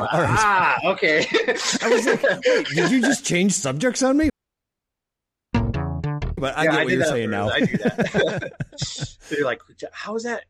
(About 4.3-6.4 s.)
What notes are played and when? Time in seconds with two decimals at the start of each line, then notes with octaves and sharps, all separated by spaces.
5.54 F#1 C2 A2 A#3
5.74 E2 C#3
6.04 D3
6.22 D#1